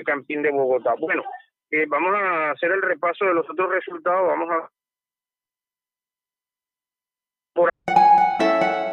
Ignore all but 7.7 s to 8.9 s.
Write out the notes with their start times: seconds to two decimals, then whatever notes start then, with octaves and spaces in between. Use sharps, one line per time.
7.88 F#5
7.96 G#5
8.18 F#5
8.39 C#4 E4 A4 E5
8.61 F#5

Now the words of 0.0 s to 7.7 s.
Campín de Bogotá. Bueno, eh, vamos a hacer el repaso de los otros resultados. Vamos a por